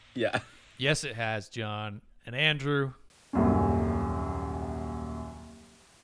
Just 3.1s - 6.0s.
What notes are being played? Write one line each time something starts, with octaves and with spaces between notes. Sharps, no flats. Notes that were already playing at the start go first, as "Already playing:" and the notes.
D#1 C2 F#2 A#2 C#4